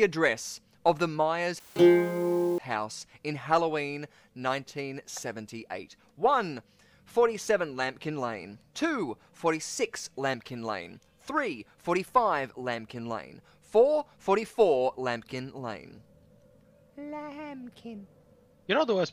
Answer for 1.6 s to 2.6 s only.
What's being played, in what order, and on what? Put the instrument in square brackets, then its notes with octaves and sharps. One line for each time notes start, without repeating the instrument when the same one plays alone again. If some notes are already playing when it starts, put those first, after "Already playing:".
[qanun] F3 G#3